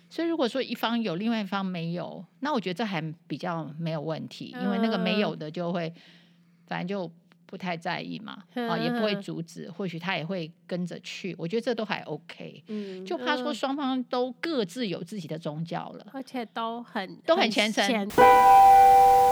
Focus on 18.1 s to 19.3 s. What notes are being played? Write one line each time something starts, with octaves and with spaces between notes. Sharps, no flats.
B4 G5